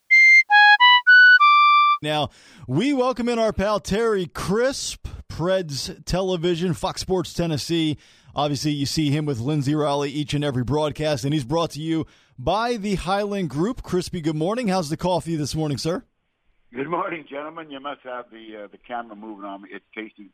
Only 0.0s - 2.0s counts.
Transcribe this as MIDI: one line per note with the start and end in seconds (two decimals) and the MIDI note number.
0.11 0.40 96
0.50 0.75 80
0.80 0.96 83
1.07 1.36 90
1.40 1.93 86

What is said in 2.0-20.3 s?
now, we welcome in our pal Terry Crisp, Preds Television, Fox Sports Tennessee. Obviously, you see him with Lindsey Riley each and every broadcast, and he's brought to you by the Highland Group. Crispy, good morning. How's the coffee this morning, sir? Good morning, gentlemen. You must have the uh, the camera moving on me. It's tasting